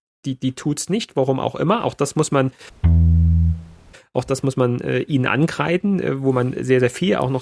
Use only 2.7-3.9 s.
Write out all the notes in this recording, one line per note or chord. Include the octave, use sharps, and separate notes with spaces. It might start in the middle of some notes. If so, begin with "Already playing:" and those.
E2